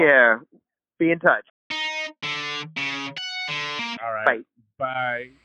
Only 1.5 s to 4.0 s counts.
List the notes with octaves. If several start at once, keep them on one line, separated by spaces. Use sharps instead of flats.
D#4
D3
C#3
F#5
D3
A#3